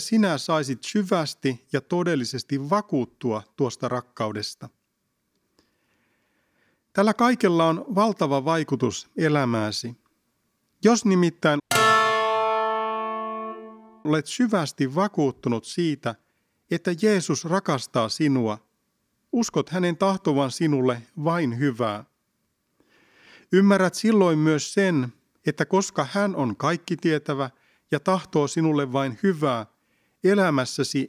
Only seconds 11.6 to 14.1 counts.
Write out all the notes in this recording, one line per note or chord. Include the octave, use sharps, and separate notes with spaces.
A3 F4